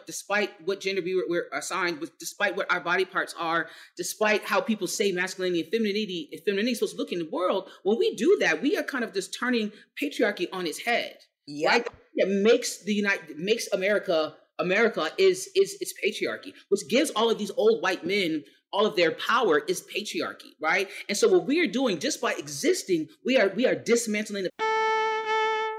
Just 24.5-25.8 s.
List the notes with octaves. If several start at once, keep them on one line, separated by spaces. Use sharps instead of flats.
A4
A4